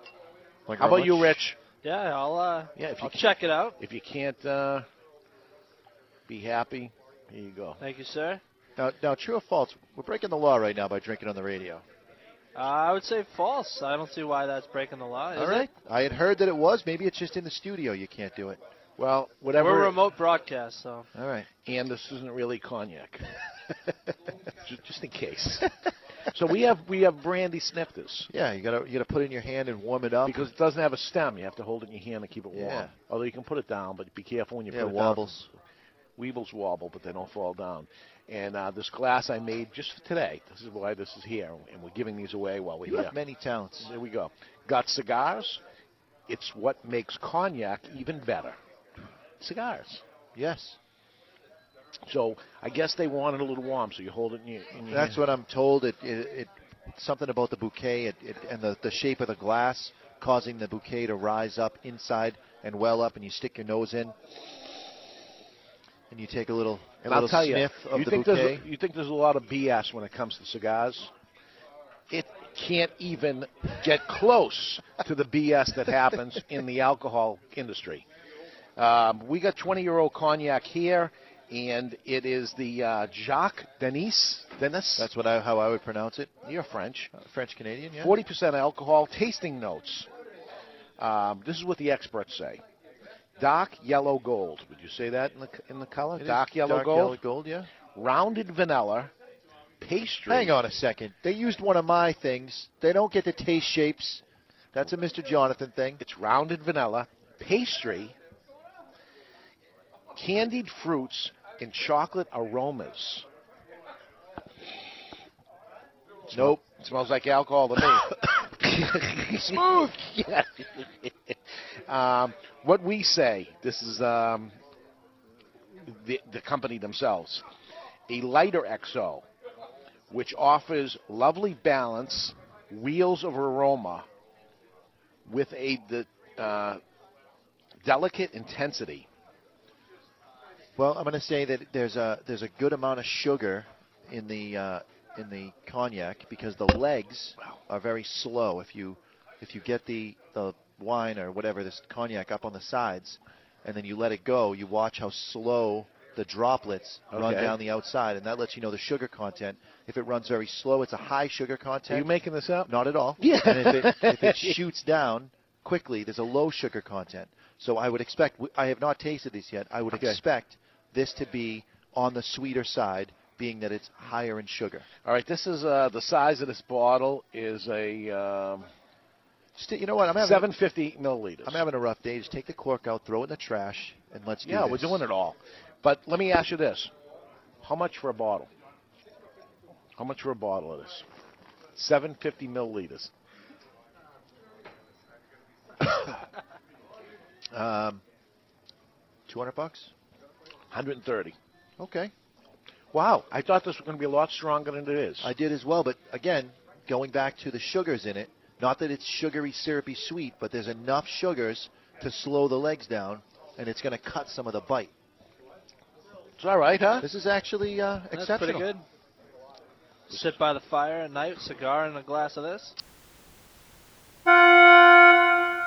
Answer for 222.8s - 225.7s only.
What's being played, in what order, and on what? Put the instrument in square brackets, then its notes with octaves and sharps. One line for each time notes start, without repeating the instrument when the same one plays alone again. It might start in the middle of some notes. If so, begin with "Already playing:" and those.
[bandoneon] F4 F#5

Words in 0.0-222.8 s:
Like How about much? you, Rich? Yeah, I'll uh, Yeah, if you I'll can- check it out. If you can't uh, be happy, here you go. Thank you, sir. Now, now, true or false? We're breaking the law right now by drinking on the radio. Uh, I would say false. I don't see why that's breaking the law. Is All right. I had heard that it was. Maybe it's just in the studio you can't do it. Well, whatever. We're remote broadcast, so All right. and this isn't really cognac. just, just in case. so we have we have brandy snifters. Yeah, you gotta you gotta put it in your hand and warm it up. Because it doesn't have a stem, you have to hold it in your hand and keep it warm. Yeah. Although you can put it down, but be careful when you yeah, put it wobbles. down. Weebles wobble, but they don't fall down. And uh, this glass I made just for today. This is why this is here, and we're giving these away while we're You here. have many talents. There we go. Got cigars. It's what makes cognac even better. cigars. Yes. So I guess they want it a little warm, so you hold it in your. In your That's hand. what I'm told. It, it, it something about the bouquet it, it, and the, the shape of the glass causing the bouquet to rise up inside and well up, and you stick your nose in, and you take a little a And I'll little tell you, sniff of you the think bouquet. there's you think there's a lot of BS when it comes to cigars. It can't even get close to the BS that happens in the alcohol industry. Um, we got 20 year old cognac here, and it is the uh, Jacques Denis. Denis. That's what I, how I would pronounce it. You're French. French Canadian, yeah. 40% alcohol. Tasting notes. Um, this is what the experts say. Dark yellow gold. Would you say that in the in the color? It dark yellow dark gold. yellow gold, yeah. Rounded vanilla. Pastry. Hang on a second. They used one of my things. They don't get the taste shapes. That's a Mr. Jonathan thing. It's rounded vanilla, pastry, candied fruits, and chocolate aromas. Nope. It smells like alcohol to me. Smooth. Um, what we say, this is um, the, the company themselves, a lighter XO, which offers lovely balance, wheels of aroma, with a the, uh, delicate intensity. Well, I'm going to say that there's a there's a good amount of sugar in the uh, in the cognac because the legs are very slow. If you if you get the the wine or whatever this cognac up on the sides, and then you let it go, you watch how slow the droplets run down the outside, and that lets you know the sugar content. If it runs very slow, it's a high sugar content. Are you making this up? Not at all. Yeah. And if it, if it shoots down quickly, there's a low sugar content. So I would expect. I have not tasted this yet. I would Okay. expect this to be on the sweeter side, being that it's higher in sugar. All right, this is uh, the size of this bottle is a um, Sti- you know what? I'm having 750 milliliters. I'm having a rough day. Just take the cork out, throw it in the trash, and let's do yeah, this. we're doing it all. But let me ask you this: How much for a bottle? How much for a bottle of this? 750 milliliters. Um, 200 bucks. 130. Okay. Wow, I thought this was going to be a lot stronger than it is. I did as well, but again, going back to the sugars in it, not that it's sugary, syrupy, sweet, but there's enough sugars to slow the legs down, and it's going to cut some of the bite. it's all right, huh? This is actually uh, That's exceptional. pretty good. Sit by the fire at night, cigar and a glass of this.